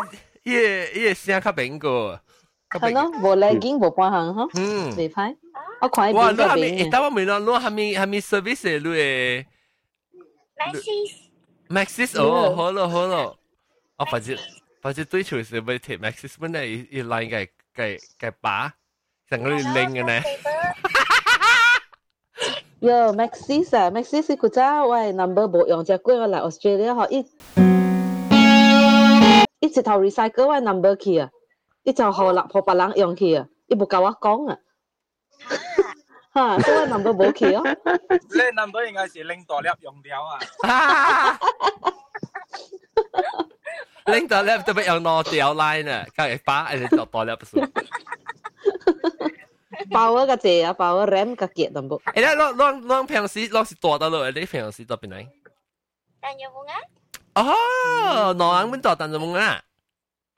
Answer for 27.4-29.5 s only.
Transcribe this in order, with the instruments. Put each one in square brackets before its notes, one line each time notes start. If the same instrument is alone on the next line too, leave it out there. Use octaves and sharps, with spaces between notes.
[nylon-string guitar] F#3 B3 C4
[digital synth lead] A3 [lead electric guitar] C#4
[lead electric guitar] A#3 G#4 [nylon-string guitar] F4